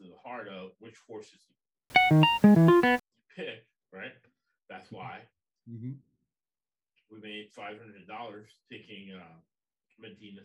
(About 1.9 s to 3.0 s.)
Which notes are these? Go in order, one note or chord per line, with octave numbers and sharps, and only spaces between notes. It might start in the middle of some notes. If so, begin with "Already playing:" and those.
F#5
D#3
A#5
G#3
E3
F4
B3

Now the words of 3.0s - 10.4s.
pick, right? That's why Mhm. we made five hundred dollars picking uh, Medina